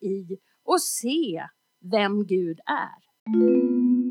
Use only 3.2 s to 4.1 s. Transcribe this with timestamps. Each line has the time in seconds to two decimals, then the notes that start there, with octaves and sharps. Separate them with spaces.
3.26 A3
3.34 F4
3.41 B4
3.48 C4
3.55 B3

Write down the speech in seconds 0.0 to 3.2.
i och se vem Gud är.